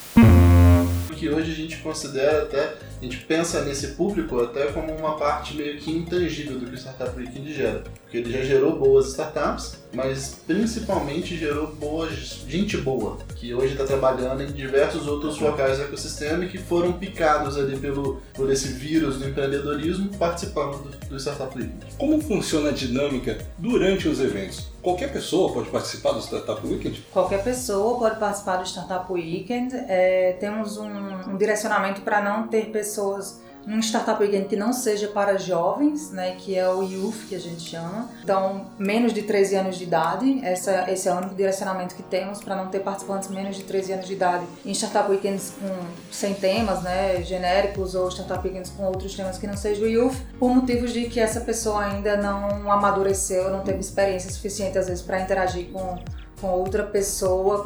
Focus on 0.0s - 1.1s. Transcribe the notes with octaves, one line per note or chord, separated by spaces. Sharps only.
A#3
A2
F2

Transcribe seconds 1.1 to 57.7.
que hoje a gente considera até, a gente pensa nesse público até como uma parte meio que intangível do que o Startup Weekend gera. Porque ele já gerou boas startups, mas principalmente gerou boa gente boa, que hoje está trabalhando em diversos outros locais do ecossistema e que foram picados ali pelo, por esse vírus do empreendedorismo participando do, do Startup Weekend. Como funciona a dinâmica durante os eventos? Qualquer pessoa pode participar do Startup Weekend? Qualquer pessoa pode participar do Startup Weekend. É, temos um, um direcionamento para não ter pessoas um Startup Weekend que não seja para jovens, né, que é o Youth que a gente chama. Então, menos de 13 anos de idade, essa, esse é o único direcionamento que temos para não ter participantes menos de 13 anos de idade em Startup Weekends com, sem temas, né, genéricos ou Startup Weekends com outros temas que não sejam o Youth, por motivos de que essa pessoa ainda não amadureceu, não teve experiência suficiente às vezes para interagir com com outra pessoa